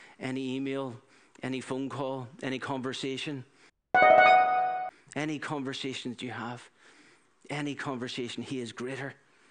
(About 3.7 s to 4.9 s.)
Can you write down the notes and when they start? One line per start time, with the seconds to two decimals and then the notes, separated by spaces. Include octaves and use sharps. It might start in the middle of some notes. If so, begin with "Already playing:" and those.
3.95 F#5
4.02 D#5
4.10 E5
4.18 F#5
4.26 D#6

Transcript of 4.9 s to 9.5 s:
any conversation that you have, any conversation, He is greater